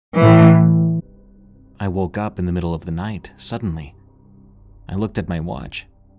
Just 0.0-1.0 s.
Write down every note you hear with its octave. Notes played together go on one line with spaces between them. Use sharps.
A2 E3